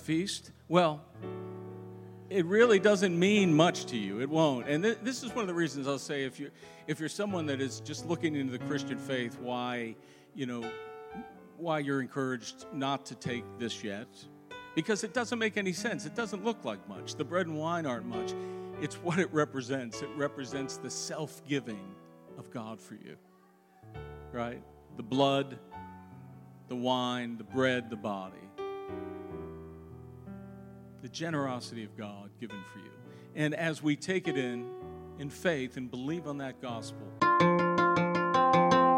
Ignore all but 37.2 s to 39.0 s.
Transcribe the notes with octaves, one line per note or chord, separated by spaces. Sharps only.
F4
F3
F4
F4
F3
F4
C4
F3
C4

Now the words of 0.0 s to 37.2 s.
feast? Well, it really doesn't mean much to you. It won't. And th- this is one of the reasons I'll say if you're, if you're someone that is just looking into the Christian faith, why, you know, why you're encouraged not to take this yet. Because it doesn't make any sense. It doesn't look like much. The bread and wine aren't much. It's what it represents. It represents the self giving of God for you, right? The blood, the wine, the bread, the body. The generosity of God given for you. And as we take it in, in faith and believe on that gospel,